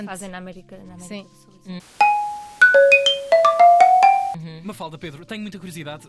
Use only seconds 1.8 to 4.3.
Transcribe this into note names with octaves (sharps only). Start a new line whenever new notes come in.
G#5
F#6
C#5
D#7
G7
E5
D6
F5
F#5
G5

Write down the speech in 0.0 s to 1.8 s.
fazem na América, na América Sim. do Sul.